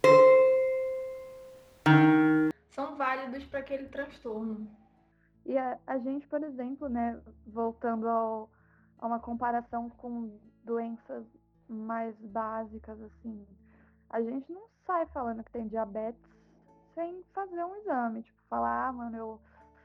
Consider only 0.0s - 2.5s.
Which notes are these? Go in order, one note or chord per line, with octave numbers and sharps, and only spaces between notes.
C5
D#3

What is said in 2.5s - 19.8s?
são válidos para aquele transtorno. E a, a, gente, por exemplo, né, voltando ao, a uma comparação com doenças mais básicas, assim, a gente não sai falando que tem diabetes sem fazer um exame, tipo, falar, ah, mano, eu